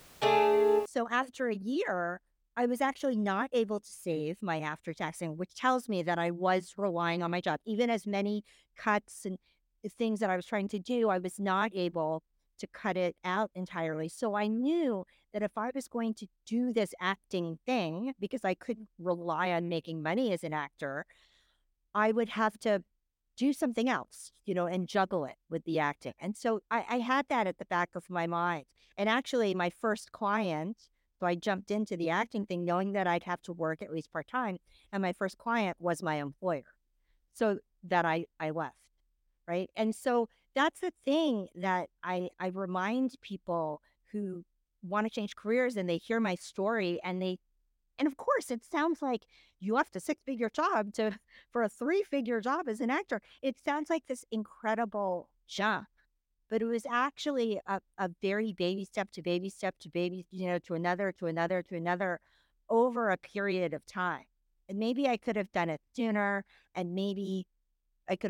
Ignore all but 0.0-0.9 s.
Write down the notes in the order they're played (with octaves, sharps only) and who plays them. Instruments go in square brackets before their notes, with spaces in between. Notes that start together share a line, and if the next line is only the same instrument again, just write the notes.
[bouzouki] A3 D4 G#4